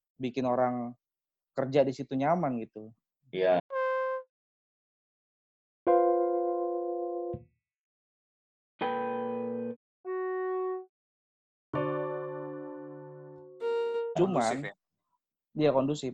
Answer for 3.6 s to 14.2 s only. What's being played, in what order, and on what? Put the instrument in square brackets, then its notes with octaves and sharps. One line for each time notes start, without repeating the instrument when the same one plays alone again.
[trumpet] C5
[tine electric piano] F4 B4 C5 F5 C6
[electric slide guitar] A#2 A4 B4 G5
[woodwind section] F#4
[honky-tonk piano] D3 D5 [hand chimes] F#4 C5 C#6
[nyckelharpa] A#4